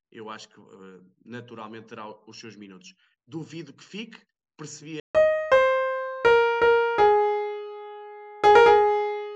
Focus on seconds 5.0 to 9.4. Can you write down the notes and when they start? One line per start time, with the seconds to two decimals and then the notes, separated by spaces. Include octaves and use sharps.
5.15 D#5
5.52 C5
6.25 A#4
6.62 A#4
6.98 G#4
8.44 G#4
8.55 A#4
8.66 G#4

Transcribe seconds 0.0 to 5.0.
eu acho que uh, naturalmente terá os seus minutos. Duvido que fique, percebi